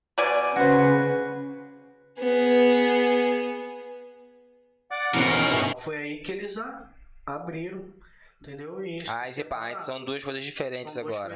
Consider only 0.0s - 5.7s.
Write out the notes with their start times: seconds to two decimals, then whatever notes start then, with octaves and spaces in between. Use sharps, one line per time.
0.18 B2 D5 G#5
0.56 C#3 F#4 B4 C5
2.19 B3 G#4
4.91 D5 F#5 F#6
5.14 D2 B2 D#3 E3 C#4 A#4
5.49 G1 E5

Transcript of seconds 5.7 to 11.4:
Foi aí que eles a, abriram, entendeu? E isso Ah, e separa- então são duas coisas diferentes são duas agora.